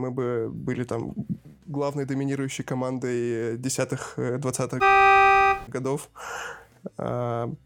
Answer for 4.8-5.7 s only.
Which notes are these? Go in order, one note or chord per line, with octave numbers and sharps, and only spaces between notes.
G4 D#6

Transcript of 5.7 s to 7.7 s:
э, годов. А,